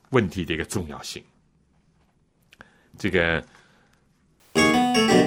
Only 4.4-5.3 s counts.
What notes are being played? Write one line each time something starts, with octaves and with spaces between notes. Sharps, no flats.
D#2 G#4 C#5 C#6
B3
A3 C#5
F#2 B2 D4 G4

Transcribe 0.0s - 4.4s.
问题的一个重要性，这个